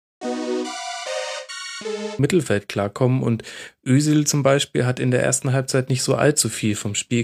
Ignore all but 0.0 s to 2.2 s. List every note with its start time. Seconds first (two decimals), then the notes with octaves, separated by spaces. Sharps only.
0.21 B3 D#4 F#4
0.64 F5 F#5 B5 D6 F#6
1.06 C5 D5 D#5 F#5 A#5
1.49 C#6 F6 F#6 A#6 C#7
1.81 G#3 A4